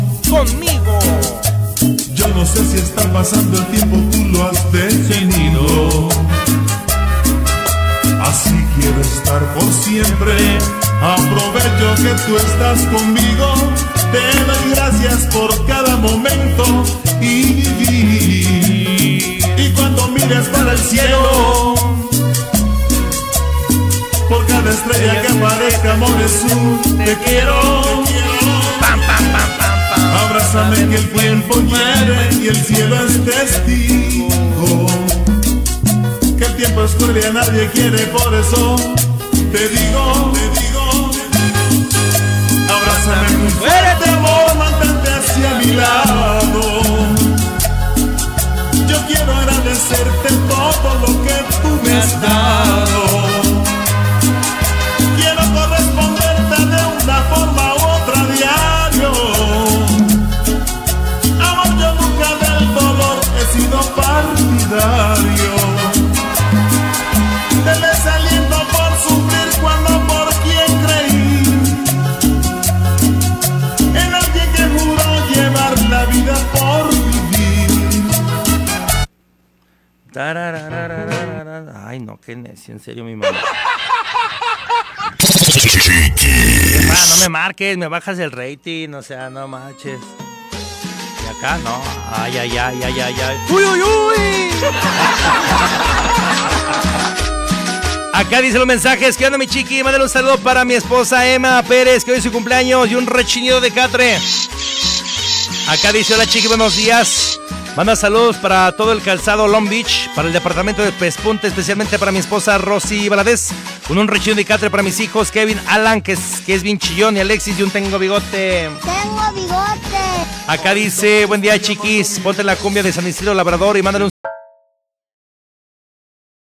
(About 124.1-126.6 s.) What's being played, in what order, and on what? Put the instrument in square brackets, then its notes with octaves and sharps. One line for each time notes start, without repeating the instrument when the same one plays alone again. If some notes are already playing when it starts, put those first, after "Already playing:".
[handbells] C#5 E5 A5 A#5 F6 G6